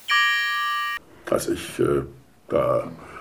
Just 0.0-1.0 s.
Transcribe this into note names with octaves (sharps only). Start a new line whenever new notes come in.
D6 G#6 A#6 D7 F#7 G7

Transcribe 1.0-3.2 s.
Als ich äh, da